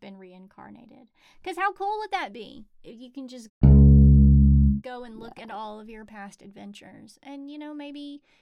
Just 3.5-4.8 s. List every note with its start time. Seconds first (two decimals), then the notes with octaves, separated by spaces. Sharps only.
3.63 C#2